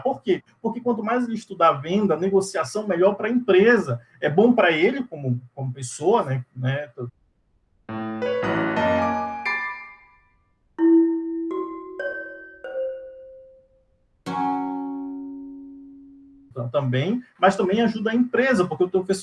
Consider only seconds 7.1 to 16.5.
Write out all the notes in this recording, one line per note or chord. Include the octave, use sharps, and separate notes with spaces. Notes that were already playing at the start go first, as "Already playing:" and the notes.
A2
B4 C#5
A1 E3 F#3 D#6 F#6
F#2 A#3 D#5 A5
G#5 D6
B5 D6 A6 C7 D7
E4
F#4
C#5
C5
F#3 C#4